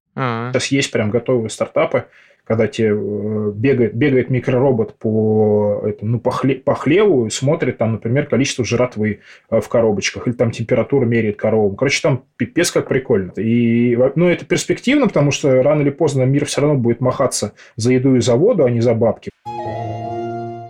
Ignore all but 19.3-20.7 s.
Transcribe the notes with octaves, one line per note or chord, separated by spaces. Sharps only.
A#2 G#5
D#5
A2 E5
F5
A2
A#2